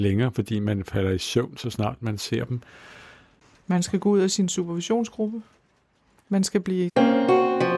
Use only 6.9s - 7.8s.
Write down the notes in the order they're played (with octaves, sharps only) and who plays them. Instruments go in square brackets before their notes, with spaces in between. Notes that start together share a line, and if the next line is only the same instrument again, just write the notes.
[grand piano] A#3 C#4 [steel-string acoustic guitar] C4
[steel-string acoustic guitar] F#4
F3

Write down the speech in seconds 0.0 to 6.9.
længere, fordi man falder i søvn, så snart man ser dem. Man skal gå ud af sin supervisionsgruppe. Man skal blive